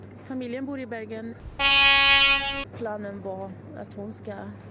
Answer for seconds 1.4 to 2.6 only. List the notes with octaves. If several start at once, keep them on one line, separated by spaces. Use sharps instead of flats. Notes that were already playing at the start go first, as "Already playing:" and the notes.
C#4